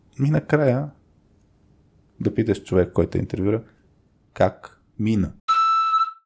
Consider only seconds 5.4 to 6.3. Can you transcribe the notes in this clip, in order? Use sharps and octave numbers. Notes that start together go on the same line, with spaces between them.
E6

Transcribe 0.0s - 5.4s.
И накрая да питаш човек, който е интервюра, как мина.